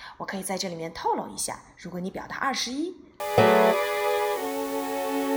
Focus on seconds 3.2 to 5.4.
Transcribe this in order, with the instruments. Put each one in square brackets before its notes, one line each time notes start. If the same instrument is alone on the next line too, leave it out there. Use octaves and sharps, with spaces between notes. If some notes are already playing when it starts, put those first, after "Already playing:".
Already playing: [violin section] G#4 B4 D5
[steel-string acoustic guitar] F#3 A3
[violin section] C#4 F#4 A4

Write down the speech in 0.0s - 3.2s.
我可以在这里面透露一下，如果你表达二十一